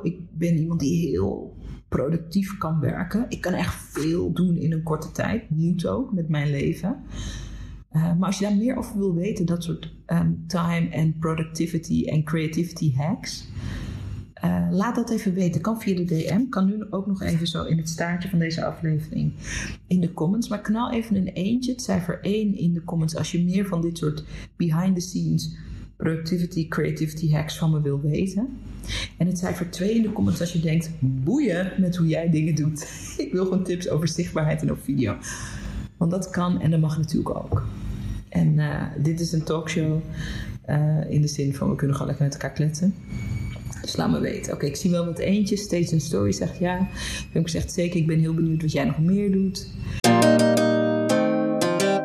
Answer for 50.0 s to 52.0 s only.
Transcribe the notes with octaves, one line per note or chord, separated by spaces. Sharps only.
A#2 F3 G3 A#3 F4
D#4
D#4
D#4
D#3 A3 C4
F3 F4
G3 G4